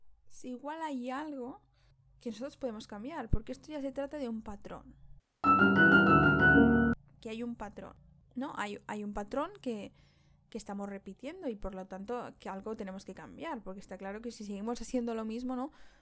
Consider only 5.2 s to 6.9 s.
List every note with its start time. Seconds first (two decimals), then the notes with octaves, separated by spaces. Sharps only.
5.44 G2 E6
5.59 G3 F6
5.76 E3 F#6
5.91 G2 F6
6.06 D2 E6
6.23 D2 F6
6.39 D2 F#6
6.54 A#3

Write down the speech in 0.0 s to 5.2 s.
Si igual hay algo que nosotros podemos cambiar, porque esto ya se trata de un patrón,